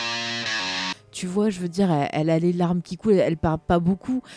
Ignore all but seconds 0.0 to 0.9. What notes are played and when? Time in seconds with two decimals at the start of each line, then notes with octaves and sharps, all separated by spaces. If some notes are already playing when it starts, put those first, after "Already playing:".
Already playing: A#2
0.46 A2
0.59 F#2